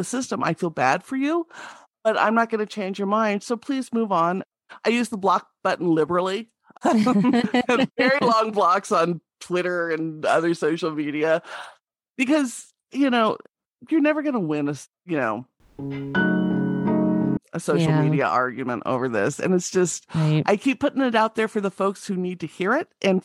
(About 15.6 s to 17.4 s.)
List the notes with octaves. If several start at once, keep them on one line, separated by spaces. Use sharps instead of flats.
C#3
F#3 A3 D#4 F#6
C#3
F#3 A3 D#4
C#3